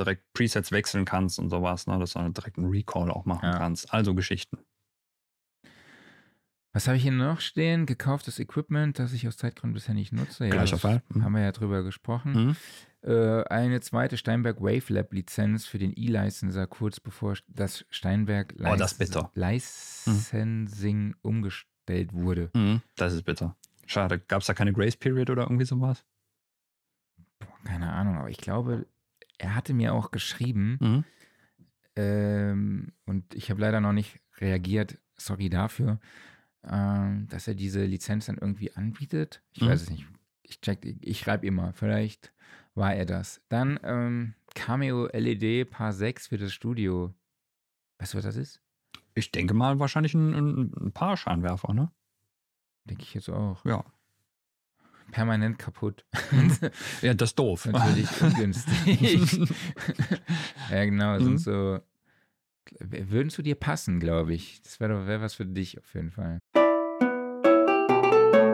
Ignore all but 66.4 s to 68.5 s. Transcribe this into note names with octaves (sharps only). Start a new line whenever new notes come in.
E4 D5
B3
E4 C#5
G4
B2 G4
G4
A4
A3 C#5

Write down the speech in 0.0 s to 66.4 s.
direkt Presets wechseln kannst und sowas, ne, dass du dann direkt einen Recall auch machen Ja. kannst. Also Geschichten. Was habe ich hier noch stehen? Gekauftes Equipment, das ich aus Zeitgründen bisher nicht nutze. Ja, Gleicher Fall. Mhm. Haben wir ja drüber gesprochen. Mhm. Äh, eine zweite Steinberg Wavelab Lizenz für den E-Licenser kurz bevor das Steinberg Oh, das. Licensing umgestellt wurde. Mhm. Das ist bitter. Schade. Gab es da keine Grace Period oder irgendwie sowas? Boah, keine Ahnung, aber ich glaube, er hatte mir auch geschrieben, Mhm. ähm, und ich habe leider noch nicht reagiert, sorry dafür, ähm, dass er diese Lizenz dann irgendwie anbietet. Ich Mhm. weiß es nicht. Ich check, ich schreibe ihm mal, vielleicht war er das. Dann ähm, Cameo LED Paar 6 für das Studio. Weißt du, was das ist? Ich denke mal wahrscheinlich ein, ein, ein paar Scheinwerfer, ne? Denke ich jetzt auch. Ja. Permanent kaputt. Ja, das ist doof. Natürlich ungünstig. ja, genau, sind Mhm. so. Würden zu dir passen, glaube ich. Das wäre wär was für dich auf jeden Fall.